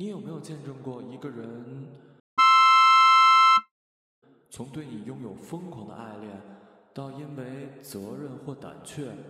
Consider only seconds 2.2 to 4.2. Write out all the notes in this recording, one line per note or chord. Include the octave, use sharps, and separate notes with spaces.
C6 E6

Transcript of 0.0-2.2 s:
你有没有见证过一个人